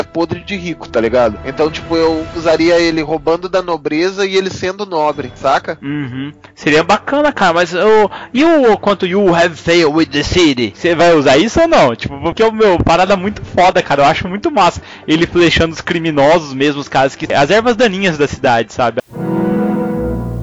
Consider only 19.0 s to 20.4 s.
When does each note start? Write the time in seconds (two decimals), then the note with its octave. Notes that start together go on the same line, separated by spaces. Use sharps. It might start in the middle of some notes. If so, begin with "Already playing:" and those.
19.11 C3 E3 F#3 G#3 A#3 B3
19.97 A#1